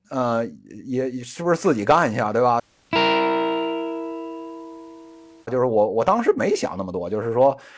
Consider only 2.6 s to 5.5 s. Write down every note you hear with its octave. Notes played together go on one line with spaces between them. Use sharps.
E4 A#4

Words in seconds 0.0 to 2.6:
呃，也是不是自己干一下，对吧？